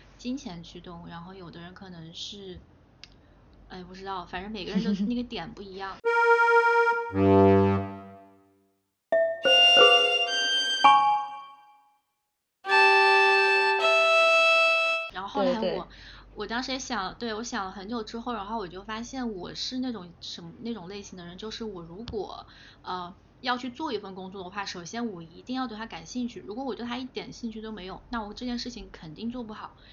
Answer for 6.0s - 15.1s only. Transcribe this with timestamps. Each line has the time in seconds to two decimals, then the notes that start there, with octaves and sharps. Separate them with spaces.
6.05 A#4
7.12 G2
9.12 E5
9.45 C5 F5 F7
9.77 G#4 B4 C5
10.29 G6
10.84 G#5 B5 C#6
12.66 G4 A5
13.81 E5